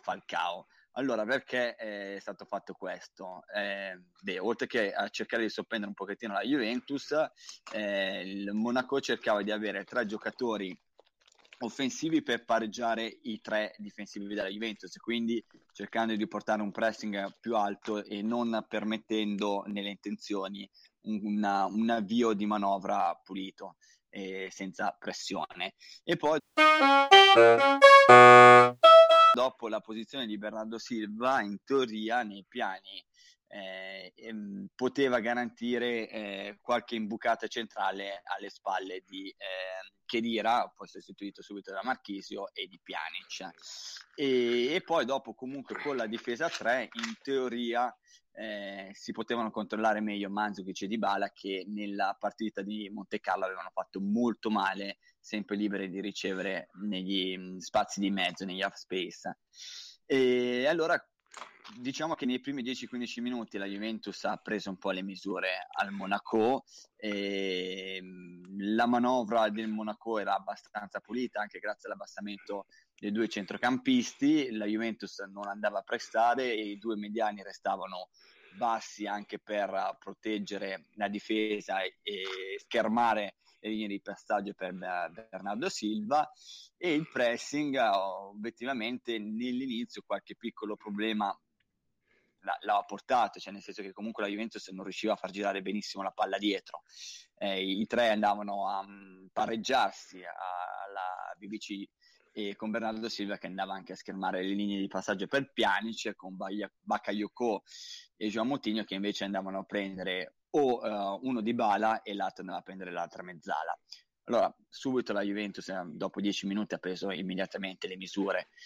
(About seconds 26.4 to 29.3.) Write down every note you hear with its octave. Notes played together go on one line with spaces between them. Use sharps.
D#4
C#4
G4
A#2
C#4
C#5
B2
E5
E5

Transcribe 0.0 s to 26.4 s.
Falcao. Allora, perché è stato fatto questo? Eh, beh, oltre che a cercare di sorprendere un pochettino la Juventus, eh, il Monaco cercava di avere tre giocatori offensivi per pareggiare i tre difensivi della Juventus, quindi cercando di portare un pressing più alto e non permettendo nelle intenzioni un, un avvio di manovra pulito e senza pressione. E poi